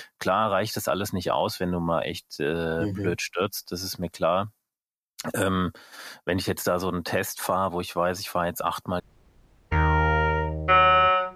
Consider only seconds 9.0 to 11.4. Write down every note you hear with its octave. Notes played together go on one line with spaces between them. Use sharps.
D#2 A#4
F#3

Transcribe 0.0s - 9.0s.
Klar reicht das alles nicht aus, wenn du mal echt äh, mhm. blöd stürzt, das ist mir klar. Ähm, wenn ich jetzt da so einen Test fahre, wo ich weiß, ich fahre jetzt achtmal